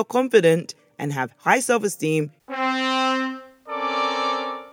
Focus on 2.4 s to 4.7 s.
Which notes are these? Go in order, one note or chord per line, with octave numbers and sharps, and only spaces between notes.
C4
C4 C#4 A4 A#4 D5 D6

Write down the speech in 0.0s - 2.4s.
confident and have high self esteem,